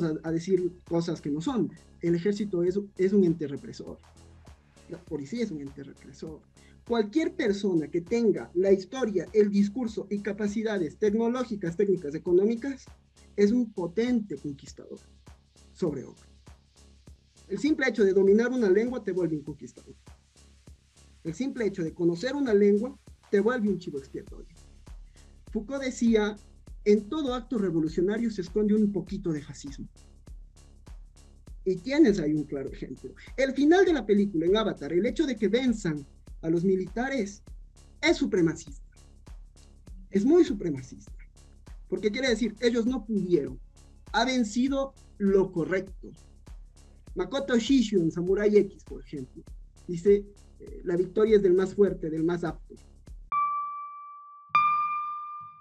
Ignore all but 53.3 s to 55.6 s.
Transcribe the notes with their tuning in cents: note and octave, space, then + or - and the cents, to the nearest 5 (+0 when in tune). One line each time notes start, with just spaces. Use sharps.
D6 -15
D6 +30